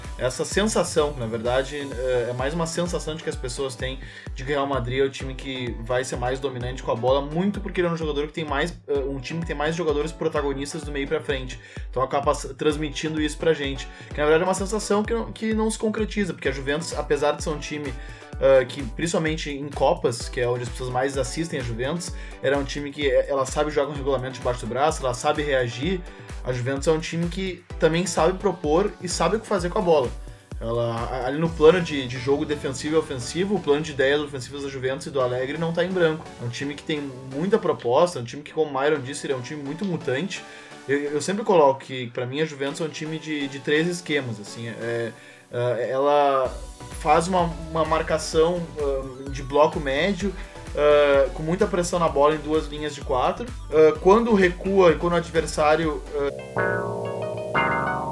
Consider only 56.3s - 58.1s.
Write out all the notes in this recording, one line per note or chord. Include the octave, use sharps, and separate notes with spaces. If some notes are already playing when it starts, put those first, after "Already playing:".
Already playing: C2 A#2
C5
A#1 A2 F#3
C#5
D#5
D#5
C#2 C3 D#3 F#3 F5
F5
F#5